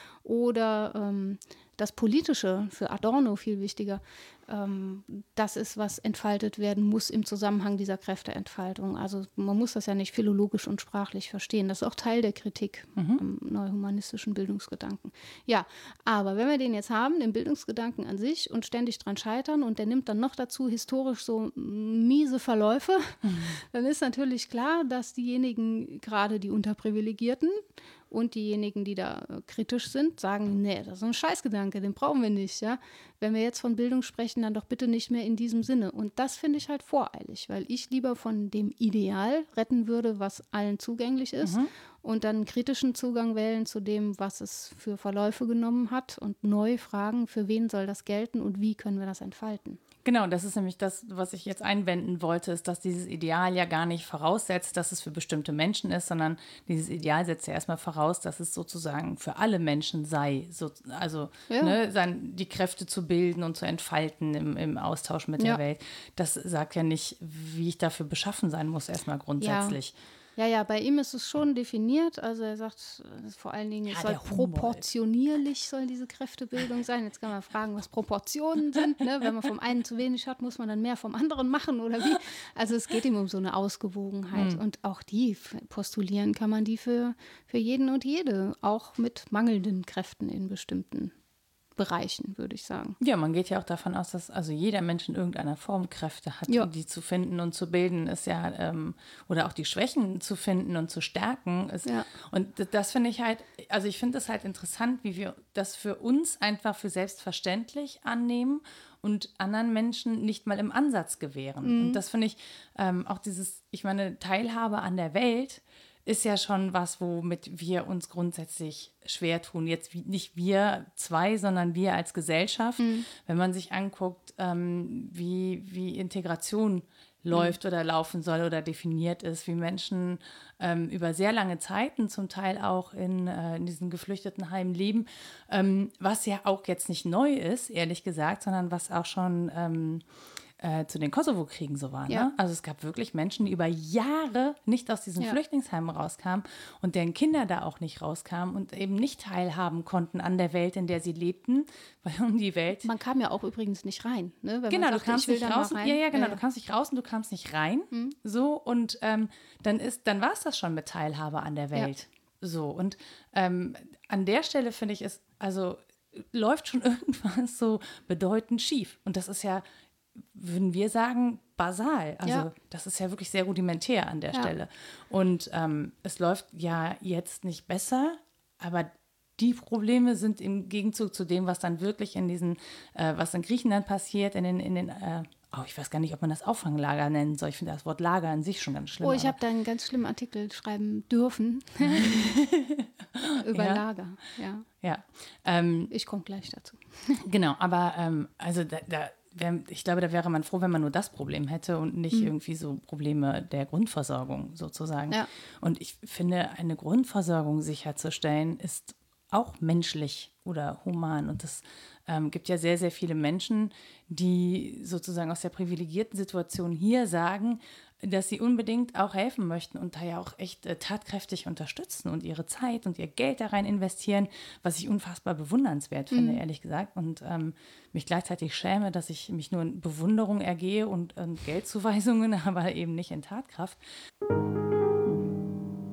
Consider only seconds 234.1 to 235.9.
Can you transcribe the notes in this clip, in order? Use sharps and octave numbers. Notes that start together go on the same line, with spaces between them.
G#4
G#2 D#3 A#4
G#4
G#4
G4
G2 D#3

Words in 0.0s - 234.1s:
oder ähm, das Politische für Adorno viel wichtiger. Ähm, das ist, was entfaltet werden muss im Zusammenhang dieser Kräfteentfaltung. Also man muss das ja nicht philologisch und sprachlich verstehen. Das ist auch Teil der Kritik mhm. am neuhumanistischen Bildungsgedanken. Ja, aber wenn wir den jetzt haben, den Bildungsgedanken an sich und ständig dran scheitern und der nimmt dann noch dazu historisch so miese Verläufe, mhm. dann ist natürlich klar, dass diejenigen, gerade die Unterprivilegierten, und diejenigen, die da äh, kritisch sind, sagen, nee, das ist ein Scheißgedanke, den brauchen wir nicht, ja. Wenn wir jetzt von Bildung sprechen, dann doch bitte nicht mehr in diesem Sinne. Und das finde ich halt voreilig, weil ich lieber von dem Ideal retten würde, was allen zugänglich ist mhm. und dann einen kritischen Zugang wählen zu dem, was es für Verläufe genommen hat und neu fragen, für wen soll das gelten und wie können wir das entfalten. Genau, das ist nämlich das, was ich jetzt einwenden wollte, ist, dass dieses Ideal ja gar nicht voraussetzt, dass es für bestimmte Menschen ist, sondern dieses Ideal setzt ja erstmal voraus, dass es sozusagen für alle Menschen sei. So, also ja. ne, sein, die Kräfte zu bilden und zu entfalten im, im Austausch mit ja. der Welt. Das sagt ja nicht, wie ich dafür beschaffen sein muss, erstmal grundsätzlich. Ja. Ja, ja, bei ihm ist es schon definiert. Also er sagt vor allen Dingen, es soll proportionierlich soll diese Kräftebildung sein. Jetzt kann man fragen, was Proportionen sind. Ne? Wenn man vom einen zu wenig hat, muss man dann mehr vom anderen machen oder wie? Also es geht ihm um so eine Ausgewogenheit. Mhm. Und auch die postulieren kann man die für, für jeden und jede, auch mit mangelnden Kräften in bestimmten Bereichen, würde ich sagen. Ja, man geht ja auch davon aus, dass also jeder Mensch in irgendeiner Form Kräfte hat, ja. die zu finden und zu bilden ist ja, ähm, oder auch die Schwächen zu finden und zu stärken ist. Ja. Und das finde ich halt, also ich finde es halt interessant, wie wir das für uns einfach für selbstverständlich annehmen und anderen Menschen nicht mal im Ansatz gewähren. Mhm. Und das finde ich ähm, auch dieses, ich meine, Teilhabe an der Welt ist ja schon was, womit wir uns grundsätzlich schwer tun. Jetzt nicht wir zwei, sondern wir als Gesellschaft. Mhm. Wenn man sich anguckt, ähm, wie, wie Integration läuft oder laufen soll oder definiert ist, wie Menschen ähm, über sehr lange Zeiten zum Teil auch in, äh, in diesen geflüchteten Heimen leben, ähm, was ja auch jetzt nicht neu ist, ehrlich gesagt, sondern was auch schon ähm, äh, zu den Kosovo-Kriegen so war. Ne? Ja. Also es gab wirklich Menschen, die über Jahre nicht aus diesen ja. Flüchtlingsheimen rauskamen und deren Kinder da auch nicht rauskamen und eben nicht teilhaben konnten an der Welt, in der sie lebten, weil um die Welt. Man kam ja auch übrigens nicht rein. Ne? Wenn genau, sagte, du kamst nicht raus. Ja, ja, genau, ja. du kamst nicht raus und du kamst nicht rein. Mhm. So und ähm, dann ist, dann war es das schon mit Teilhabe an der Welt. So und ähm, an der Stelle finde ich es also läuft schon irgendwas so bedeutend schief. Und das ist ja würden wir sagen, basal. Also ja. das ist ja wirklich sehr rudimentär an der ja. Stelle. Und ähm, es läuft ja jetzt nicht besser, aber die Probleme sind im Gegenzug zu dem, was dann wirklich in diesen, äh, was in Griechenland passiert, in den, in den äh, oh, ich weiß gar nicht, ob man das Auffanglager nennen soll. Ich finde das Wort Lager an sich schon ganz schlimm. Oh, ich habe da einen ganz schlimmen Artikel schreiben dürfen über ja. Lager. Ja. Ja. Ähm, ich komme gleich dazu. genau, aber ähm, also da, da wär, ich glaube, da wäre man froh, wenn man nur das Problem hätte und nicht mhm. irgendwie so Probleme der Grundversorgung sozusagen. Ja. Und ich finde, eine Grundversorgung sicherzustellen, ist auch menschlich oder human. Und es ähm, gibt ja sehr, sehr viele Menschen, die sozusagen aus der privilegierten Situation hier sagen, dass sie unbedingt auch helfen möchten und da ja auch echt äh, tatkräftig unterstützen und ihre Zeit und ihr Geld da rein investieren, was ich unfassbar bewundernswert finde, mhm. ehrlich gesagt. Und ähm, mich gleichzeitig schäme, dass ich mich nur in Bewunderung ergehe und, und Geldzuweisungen, aber eben nicht in Tatkraft.